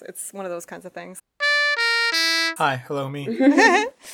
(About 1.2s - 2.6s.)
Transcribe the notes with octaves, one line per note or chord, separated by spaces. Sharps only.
D5
A#4
E4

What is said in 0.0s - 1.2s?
It's one of those kinds of things.